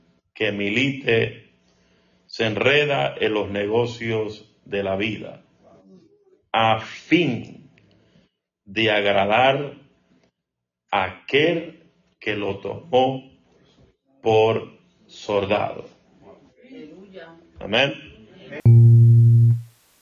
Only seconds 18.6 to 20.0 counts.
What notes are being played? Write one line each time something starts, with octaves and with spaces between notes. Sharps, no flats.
A#2